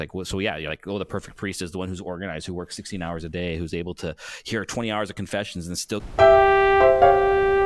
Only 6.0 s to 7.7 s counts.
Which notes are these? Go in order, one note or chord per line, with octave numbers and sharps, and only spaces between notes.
G4 E5 G5
C5 E5
G4 C#5 F5